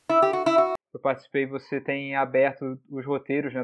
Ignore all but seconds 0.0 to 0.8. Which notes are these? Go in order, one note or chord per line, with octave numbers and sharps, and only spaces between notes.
E4
G4
F#4
E4
F#4